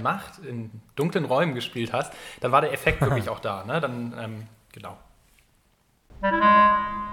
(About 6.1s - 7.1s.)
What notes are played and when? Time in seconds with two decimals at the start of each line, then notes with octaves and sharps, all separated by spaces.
6.23 G3
6.32 E4
6.40 G#3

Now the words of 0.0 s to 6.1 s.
macht, in dunklen Räumen gespielt hast, dann war der Effekt wirklich auch da. Ne? Dann, ähm, genau.